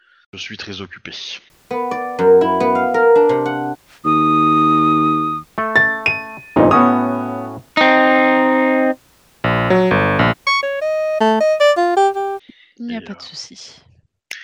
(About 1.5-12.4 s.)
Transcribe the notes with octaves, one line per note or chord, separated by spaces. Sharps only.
B3
D5
F#2
E4
B3
F5
A#4
D4
C3
F#5
D#2 D#6
A3 A4
A6
D#7
G1 F2 A#2 D#4
A2 B3 C#4 F#4 D#6
C4 D#4
A#1
F#3
G1
A#1
C#6
C#5
D#5
A3
D#5
D5
F4
G4
G4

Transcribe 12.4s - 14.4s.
Il n'y a Et, pas euh, de souci.